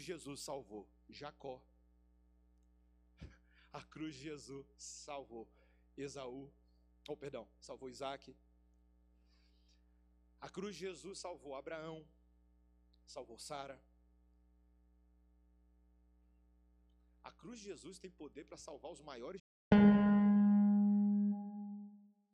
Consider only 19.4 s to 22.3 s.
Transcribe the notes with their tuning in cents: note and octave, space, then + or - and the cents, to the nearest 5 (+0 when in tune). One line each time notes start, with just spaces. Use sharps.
G#3 -25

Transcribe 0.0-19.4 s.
Jesus salvou Jacó, a cruz de Jesus salvou Esaú, ou oh, perdão, salvou Isaac. A cruz de Jesus salvou Abraão, salvou Sara. A cruz de Jesus tem poder para salvar os maiores